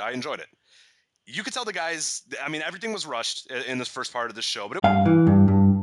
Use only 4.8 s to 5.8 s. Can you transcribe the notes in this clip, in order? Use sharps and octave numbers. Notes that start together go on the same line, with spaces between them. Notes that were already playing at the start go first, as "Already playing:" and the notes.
G2 F5
E3
G2
G2